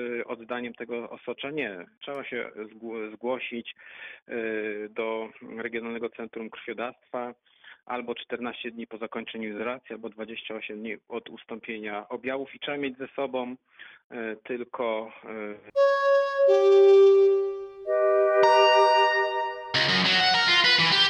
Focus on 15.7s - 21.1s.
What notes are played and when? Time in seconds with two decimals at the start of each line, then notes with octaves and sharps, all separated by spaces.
15.76 C#5
16.47 G4
17.86 G4 B4 D#5
18.43 A#5
19.75 C#2
19.88 F#2
20.05 F#3
20.20 F#5
20.35 A#4
20.48 F4
20.65 B4
20.80 E3
20.92 G4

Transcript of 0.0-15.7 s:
oddaniem tego osocza. Nie, trzeba się zgło- zgłosić do Regionalnego Centrum Krwiodawstwa albo 14 dni po zakończeniu izolacji, albo 28 dni od ustąpienia objawów i trzeba mieć ze sobą e, tylko